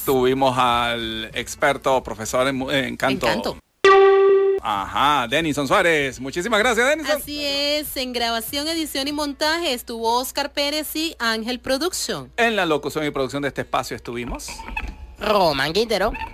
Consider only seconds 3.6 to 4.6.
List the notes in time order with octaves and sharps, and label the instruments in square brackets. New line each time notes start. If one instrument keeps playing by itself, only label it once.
[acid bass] G4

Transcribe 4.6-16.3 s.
Ajá, Denison Suárez. Muchísimas gracias, Denison. Así es, en grabación, edición y montaje estuvo Oscar Pérez y Ángel Production. En la locución y producción de este espacio estuvimos. Román Quintero.